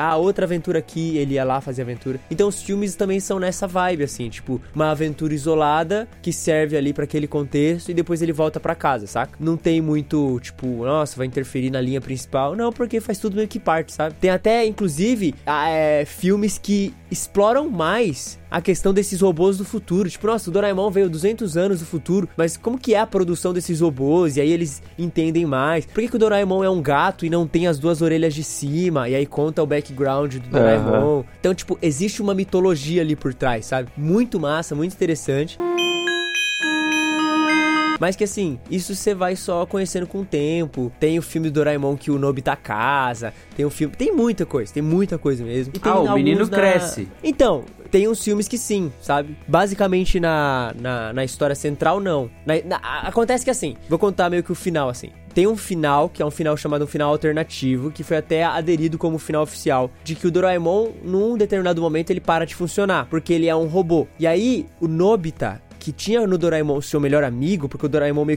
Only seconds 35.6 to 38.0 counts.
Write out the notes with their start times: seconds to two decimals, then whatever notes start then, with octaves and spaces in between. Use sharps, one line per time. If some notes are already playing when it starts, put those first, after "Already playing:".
Already playing: F4
35.78 D#7 G7
36.07 G#6
36.35 D#7 G7
36.63 D#4 G#6
36.92 D#7 G7
37.19 D#6
37.48 G6 C7
37.76 D#6